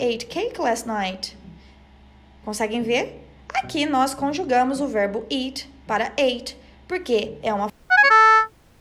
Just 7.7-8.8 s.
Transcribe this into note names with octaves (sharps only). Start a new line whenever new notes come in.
F#5
G#5
C#5
A4